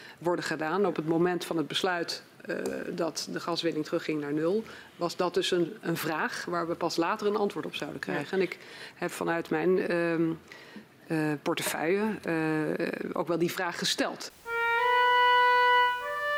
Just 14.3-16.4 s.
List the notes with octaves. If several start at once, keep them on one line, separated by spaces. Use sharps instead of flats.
A#4
B4
D5